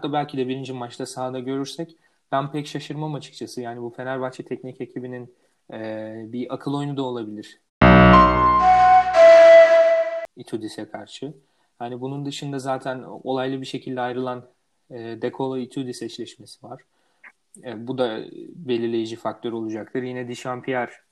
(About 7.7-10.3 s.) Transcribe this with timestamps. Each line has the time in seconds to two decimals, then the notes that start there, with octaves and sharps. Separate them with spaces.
7.81 B1
8.13 C6
8.61 F#5
9.16 E5